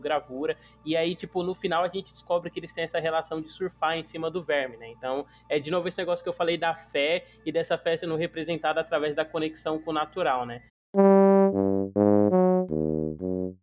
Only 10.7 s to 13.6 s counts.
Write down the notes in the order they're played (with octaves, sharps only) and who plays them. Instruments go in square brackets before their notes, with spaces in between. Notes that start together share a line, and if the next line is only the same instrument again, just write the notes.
[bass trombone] G3
G2
G#2
F#3
D#2
F#2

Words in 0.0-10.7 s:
gravura. E aí, tipo, no final a gente descobre que eles têm essa relação de surfar em cima do verme, né? Então, é de novo esse negócio que eu falei da fé e dessa fé sendo representada através da conexão com o natural, né?